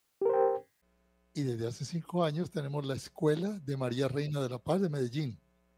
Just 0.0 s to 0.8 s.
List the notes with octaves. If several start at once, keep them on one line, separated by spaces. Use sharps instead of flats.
G4 A#4 C5 G5